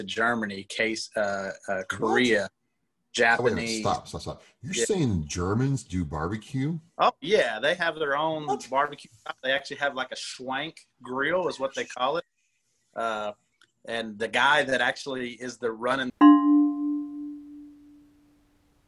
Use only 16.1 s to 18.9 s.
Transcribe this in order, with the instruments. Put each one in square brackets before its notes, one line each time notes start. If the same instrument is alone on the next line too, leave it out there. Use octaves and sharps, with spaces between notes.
[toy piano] D4 F5 C6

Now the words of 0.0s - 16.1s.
Germany, case uh, uh, Korea? Japanese. Stop, stop, stop. You're yeah. saying Germans do barbecue? Oh yeah, they have their own what? barbecue. They actually have like a schwenk grill, is what they call it. Uh, and the guy that actually is the running